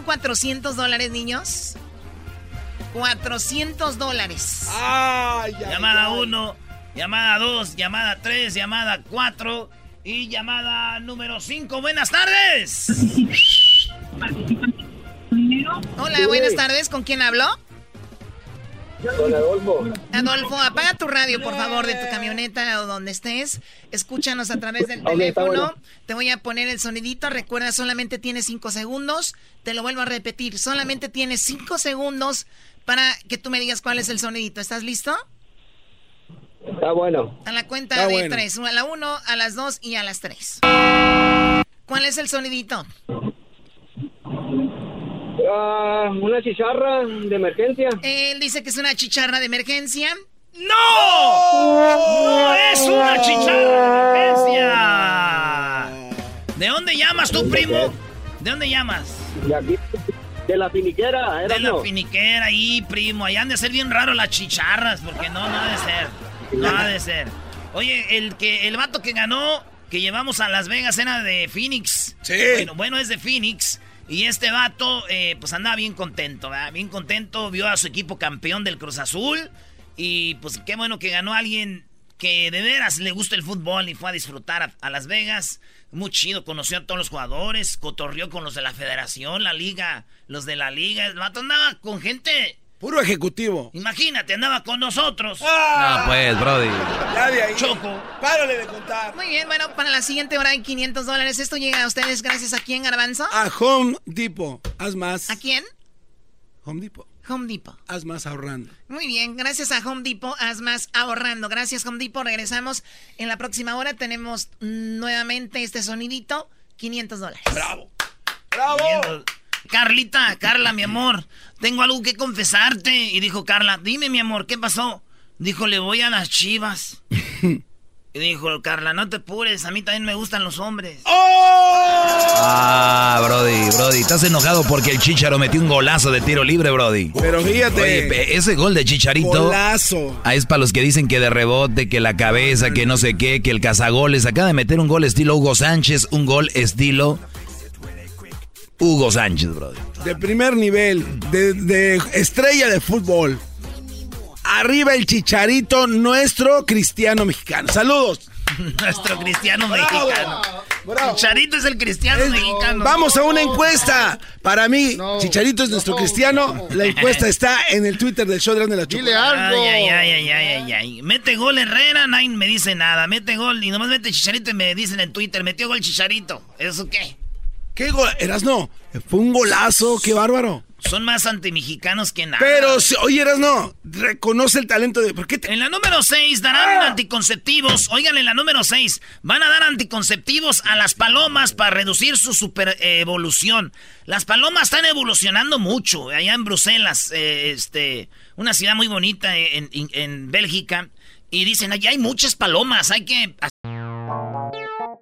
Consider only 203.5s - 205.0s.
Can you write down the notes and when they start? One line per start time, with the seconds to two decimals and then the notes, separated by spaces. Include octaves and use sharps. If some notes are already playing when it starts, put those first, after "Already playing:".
203.64 A#2
204.08 D3 A3 D4
204.34 C#3
204.53 A4
204.80 A#3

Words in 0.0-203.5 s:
400 dólares, niños? 400 dólares. Ay, ay, Llamada ay. 1, llamada 2, llamada 3, llamada 4 y llamada número 5. Buenas tardes. Hola, buenas tardes. ¿Con quién hablo? Don Adolfo. Adolfo, apaga tu radio, por favor, de tu camioneta o donde estés. Escúchanos a través del teléfono. bueno. Te voy a poner el sonidito. Recuerda, solamente tienes cinco segundos. Te lo vuelvo a repetir. Solamente tienes cinco segundos para que tú me digas cuál es el sonidito. ¿Estás listo? Está bueno. A la cuenta Está de bueno. tres. A la uno, a las dos y a las tres. ¿Cuál es el sonidito? Ah, una chicharra de emergencia. Él dice que es una chicharra de emergencia. ¡No! ¡No es una chicharra de emergencia! ¿De dónde llamas tú, primo? ¿De dónde llamas? De aquí, de la finiquera, era De la finiquera ahí, primo. Allá han de ser bien raro las chicharras, porque no, no ha de ser. No ha de ser. Oye, el que el vato que ganó, que llevamos a Las Vegas, era de Phoenix. Sí. Bueno, bueno, es de Phoenix. Y este vato, eh, pues andaba bien contento, ¿verdad? Bien contento, vio a su equipo campeón del Cruz Azul. Y pues qué bueno que ganó alguien que de veras le gusta el fútbol y fue a disfrutar a, a Las Vegas. Muy chido, conoció a todos los jugadores, cotorrió con los de la federación, la liga, los de la liga. El vato andaba con gente. Puro ejecutivo. Imagínate, andaba con nosotros. No, pues, Brody. Ya de ahí. Choco. Párale de contar. Muy bien, bueno, para la siguiente hora hay 500 dólares. Esto llega a ustedes gracias a quién, Garbanzo. A Home Depot. Haz más. ¿A quién? Home Depot. Home Depot. Haz más ahorrando. Muy bien, gracias a Home Depot, haz más ahorrando. Gracias Home Depot, regresamos en la próxima hora. Tenemos nuevamente este sonidito, 500 dólares. ¡Bravo! Viendo- Carlita, Carla, mi amor, tengo algo que confesarte. Y dijo Carla, dime, mi amor, ¿qué pasó? Dijo, le voy a las chivas. y dijo Carla, no te apures, a mí también me gustan los hombres. Ah, Brody, Brody. Estás enojado porque el Chicharo metió un golazo de tiro libre, Brody. Pero fíjate. Oye, ese gol de Chicharito. Golazo. Ah, es para los que dicen que de rebote, que la cabeza, que no sé qué, que el cazagoles. Acaba de meter un gol estilo Hugo Sánchez, un gol estilo Hugo Sánchez, Brody. De primer nivel. De, de estrella de fútbol. Arriba el chicharito, nuestro cristiano mexicano. Saludos. Nuestro cristiano Bravo. mexicano. Chicharito es el cristiano mexicano. Vamos a una encuesta. Para mí, Chicharito es nuestro cristiano. La encuesta está en el Twitter del show de la Chocolata. Ay, ay, ay, ay, ay, ay. Mete gol Herrera, nadie me dice nada. Mete gol y nomás mete Chicharito y me dicen en Twitter, metió gol Chicharito. ¿Eso qué? ¿Qué gol? Eras no. Fue un golazo, qué bárbaro. Son más antimexicanos que nada. Pero, oye, eras no. Reconoce el talento de. ¿por qué En la número 6 darán Ah. anticonceptivos. Oigan, en la número 6 van a dar anticonceptivos a las palomas para reducir su super eh, evolución. Las palomas están evolucionando mucho. Allá en Bruselas, eh, este, una ciudad muy bonita en, en- en Bélgica. Y dicen, allá hay muchas palomas. Hay que